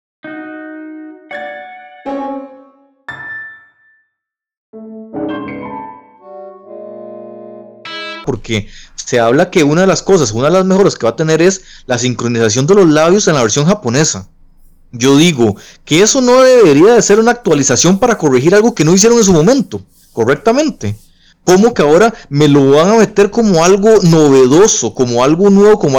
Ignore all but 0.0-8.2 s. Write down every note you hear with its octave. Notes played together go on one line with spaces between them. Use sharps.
D#4 F#4
D5 F#5 G#6 A6
C4 C#4 C#5
A6
A3
B1 F#2 D#3 G#3 D4 F#5
C6 C#6 G6 E7 G7
G#1 C#2 B3 C#7
A5 B5
G3 F#4
A#2 G#3
G#3 E4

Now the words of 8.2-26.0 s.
Porque se habla que una de las cosas, una de las mejores que va a tener es la sincronización de los labios en la versión japonesa. Yo digo que eso no debería de ser una actualización para corregir algo que no hicieron en su momento, correctamente. ¿Cómo que ahora me lo van a meter como algo novedoso, como algo nuevo, como